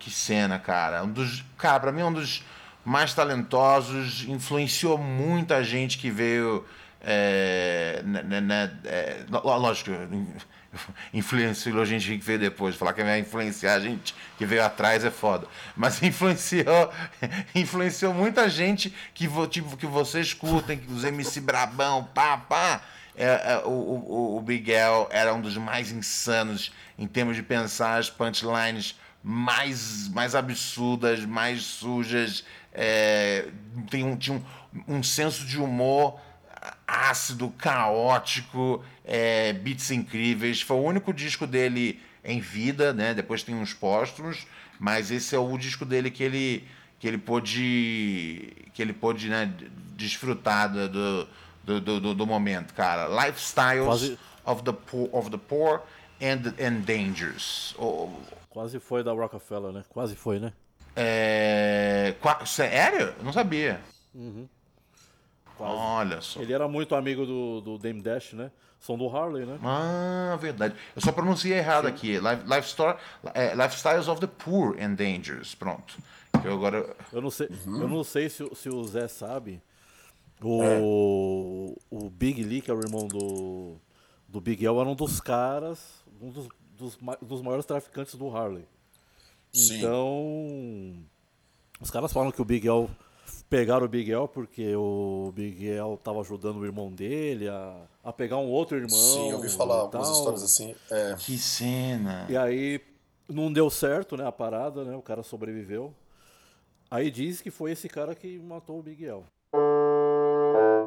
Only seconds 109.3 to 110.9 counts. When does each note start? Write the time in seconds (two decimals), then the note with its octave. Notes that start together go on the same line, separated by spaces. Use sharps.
109.53 D3
110.54 A2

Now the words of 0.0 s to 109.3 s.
Que cena, cara. Um dos, cara, pra mim é um dos mais talentosos, influenciou muita gente que veio É, né, né, é, lógico, influenciou a gente que veio depois. Falar que vai influenciar a gente que veio atrás é foda. Mas influenciou, influenciou muita gente que, tipo, que vocês curtem, os MC Brabão, pá, pá. É, é, o, o, o Miguel era um dos mais insanos em termos de pensar as punchlines mais, mais absurdas, mais sujas. É, tem um, tinha um, um senso de humor ácido, caótico, é, beats incríveis. Foi o único disco dele em vida, né? Depois tem uns póstumos, mas esse é o disco dele que ele que ele pôde que ele pôde né, desfrutar do, do, do, do momento, cara. Lifestyles Quase... of the poor, of the poor and, and dangers. Oh. Quase foi da Rockefeller, né? Quase foi, né? É... Sério? Eu não sabia. Uhum. Quase. Olha só. Ele era muito amigo do, do Dame Dash, né? São do Harley, né? Ah, verdade. Eu só pronunciei errado Sim. aqui. Life, life store, é, Lifestyles of the Poor and Dangers. Pronto. Eu agora. Eu não sei, uhum. eu não sei se, se o Zé sabe. O, é. o Big Lee, que é o irmão do, do Big El, era um dos caras, um dos, dos, dos maiores traficantes do Harley. Sim. Então, os caras falam que o Big El pegaram o Miguel porque o Miguel tava ajudando o irmão dele a, a pegar um outro irmão. Sim, eu ouvi falar algumas histórias assim. É. Que cena! E aí não deu certo, né, a parada, né? O cara sobreviveu. Aí diz que foi esse cara que matou o Miguel.